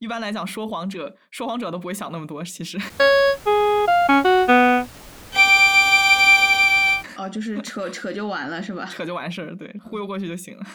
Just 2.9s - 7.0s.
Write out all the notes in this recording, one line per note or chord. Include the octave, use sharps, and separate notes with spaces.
C#5
G#4
F5
C#4
F#4
B3
G5 D6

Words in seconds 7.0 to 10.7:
哦，就是 扯扯就完了，是吧？扯就完事儿，对，忽悠过去就行了。